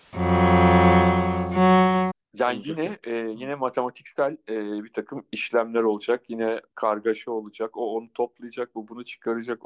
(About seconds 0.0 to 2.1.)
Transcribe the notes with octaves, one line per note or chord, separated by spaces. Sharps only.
F2 F#3
F#3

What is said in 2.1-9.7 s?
Yani olacak. yine e, yine matematiksel e, bir takım işlemler olacak. Yine kargaşa olacak. O onu toplayacak, bu bunu çıkaracak.